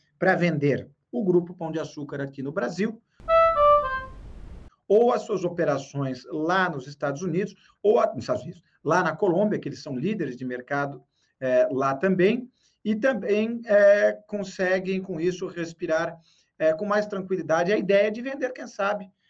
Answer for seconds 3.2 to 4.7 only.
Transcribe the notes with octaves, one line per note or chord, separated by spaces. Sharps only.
E5
D5
C5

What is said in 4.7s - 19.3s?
ou as suas operações lá nos Estados Unidos, ou nos Estados Unidos, lá na Colômbia, que eles são líderes de mercado é, lá também, e também é, conseguem, com isso, respirar é, com mais tranquilidade a ideia de vender, quem sabe,